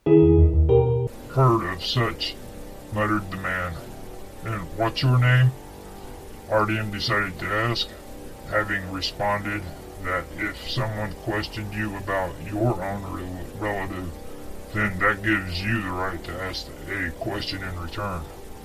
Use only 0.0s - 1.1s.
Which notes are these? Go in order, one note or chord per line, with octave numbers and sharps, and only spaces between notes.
D#3 E4 G#4
E2
D#2
D#2
B2 G4 A#4